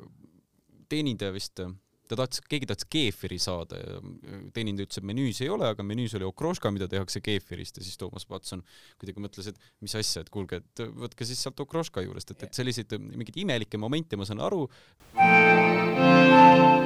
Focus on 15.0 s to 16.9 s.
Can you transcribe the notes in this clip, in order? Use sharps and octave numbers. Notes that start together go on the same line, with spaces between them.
A#2 F3 A3 D#4 A4 G5
D3 F3 C4 F4 C5
A5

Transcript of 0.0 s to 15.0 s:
teenindaja vist ta tahtis, keegi tahtis keefiri saada ja teenindaja ütles, et menüüs ei ole, aga menüüs oli okroška, mida tehakse keefirist ja siis Toomas Patson kuidagi mõtles, et mis asja, et kuulge, et võtke siis sealt okroška juurest, et, et selliseid mingeid imelikke momente ma saan aru,